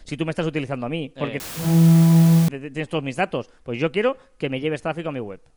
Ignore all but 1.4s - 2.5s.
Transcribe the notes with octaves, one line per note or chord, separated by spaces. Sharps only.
E3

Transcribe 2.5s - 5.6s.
te- tienes todos mis datos, pues yo quiero que me lleves tráfico a mi web.